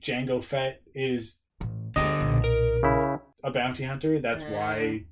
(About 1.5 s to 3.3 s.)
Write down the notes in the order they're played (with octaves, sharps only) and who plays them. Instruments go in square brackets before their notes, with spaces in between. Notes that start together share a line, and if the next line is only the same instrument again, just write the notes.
[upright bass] A1
[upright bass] D2 G#3 [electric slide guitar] D3 G4 G5 [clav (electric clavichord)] D#5
[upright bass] B1 A#2
[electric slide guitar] A#4
[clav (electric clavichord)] C#3 E4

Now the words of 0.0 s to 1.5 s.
Jango Fett is